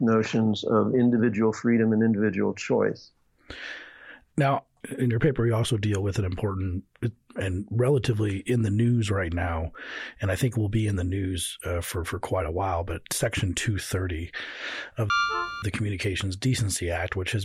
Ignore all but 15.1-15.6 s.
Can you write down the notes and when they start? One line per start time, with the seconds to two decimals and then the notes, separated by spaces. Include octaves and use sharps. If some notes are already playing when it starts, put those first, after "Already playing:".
Already playing: D6 F6
15.30 F4 A4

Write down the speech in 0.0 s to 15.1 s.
notions of individual freedom and individual choice. Now, in your paper, you also deal with an important and relatively in the news right now, and I think will be in the news uh, for for quite a while. But Section 230 of